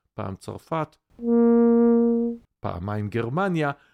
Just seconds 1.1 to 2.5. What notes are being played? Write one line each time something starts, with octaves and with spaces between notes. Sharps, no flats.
A#3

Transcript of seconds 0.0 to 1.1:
פעם צרפת,